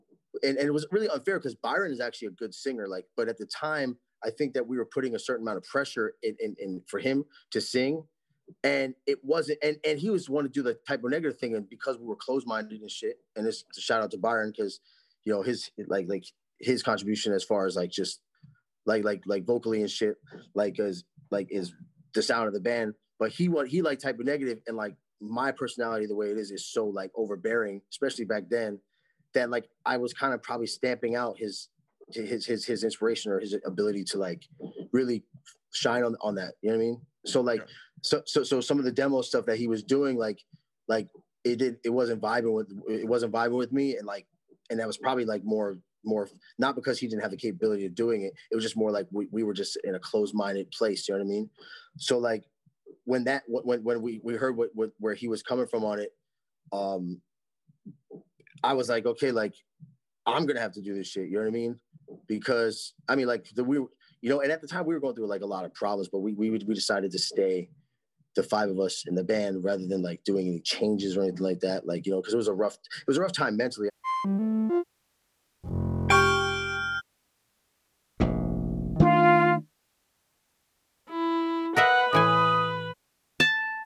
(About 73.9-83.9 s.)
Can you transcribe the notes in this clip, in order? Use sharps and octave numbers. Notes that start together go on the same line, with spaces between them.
C6
G3
A3
F4
F1
G4 G5 C#6 F6 G6
F1 A#1 G#2
D#3 A3 D4 F4
E4
A#4 B4 D#5 E5 F#5
A2 E3 G#5 D#6
A5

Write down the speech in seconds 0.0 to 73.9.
and, and it was really unfair because Byron is actually a good singer, like, but at the time I think that we were putting a certain amount of pressure in, in, in for him to sing. And it wasn't, and, and he was want to do the Type O Negative thing. And because we were closed minded and shit, and this shout out to Byron because, you know, his like, like his contribution as far as like just like, like, like vocally and shit, like, as like is the sound of the band. But he what he like Type O Negative and like my personality, the way it is, is so like overbearing, especially back then, that like I was kind of probably stamping out his his his his inspiration or his ability to like really shine on on that. You know what I mean? So like, yeah. so so so some of the demo stuff that he was doing, like like it did it wasn't vibing with it wasn't vibing with me, and like and that was probably like more more not because he didn't have the capability of doing it. It was just more like we, we were just in a closed minded place. You know what I mean? So like when that when when we we heard what, what where he was coming from on it, um, I was like, okay, like I'm gonna have to do this shit. You know what I mean? Because I mean, like the we, you know, and at the time we were going through like a lot of problems, but we we we decided to stay, the five of us in the band, rather than like doing any changes or anything like that. Like you know, because it was a rough it was a rough time mentally.